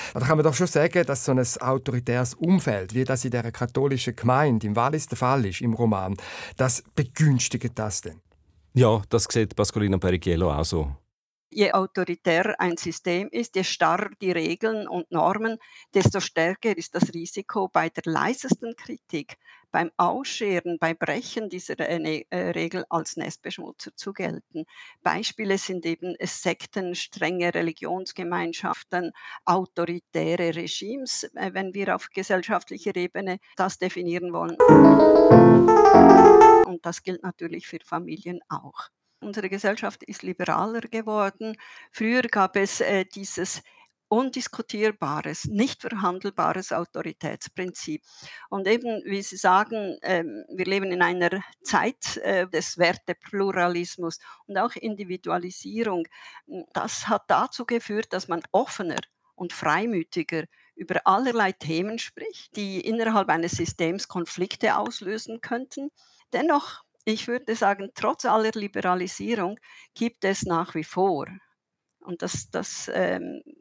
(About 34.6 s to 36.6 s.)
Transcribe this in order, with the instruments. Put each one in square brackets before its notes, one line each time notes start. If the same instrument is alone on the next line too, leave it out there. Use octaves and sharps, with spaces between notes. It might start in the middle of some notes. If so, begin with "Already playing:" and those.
Already playing: [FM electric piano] G#4 A4 B4
[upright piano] D#3 G#3 C#4 [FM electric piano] A#4
[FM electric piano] E4
D#4
E4
[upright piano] C3 E3 A3 [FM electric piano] F4
[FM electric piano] A4
G#4
G4
[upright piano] F#3 A#3 C#4 E4 [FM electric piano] F#4
[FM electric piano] G4
A4
G#4
A4